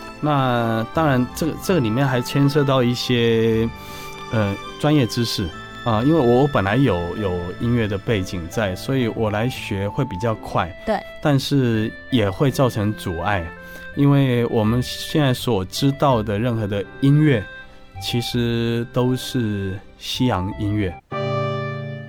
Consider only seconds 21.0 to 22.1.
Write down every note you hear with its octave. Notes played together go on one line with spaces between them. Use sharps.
A2 C#3 G4 D5